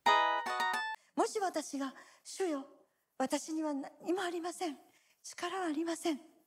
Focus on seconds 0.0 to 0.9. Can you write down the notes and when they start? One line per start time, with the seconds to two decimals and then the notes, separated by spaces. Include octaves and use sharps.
0.06 E4 G#4 B4 D#5 A#5
0.46 F#4 B4 D#5 A5
0.60 A#5
0.73 A5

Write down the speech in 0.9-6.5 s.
もし私が主よ私には何もありません。力はありません。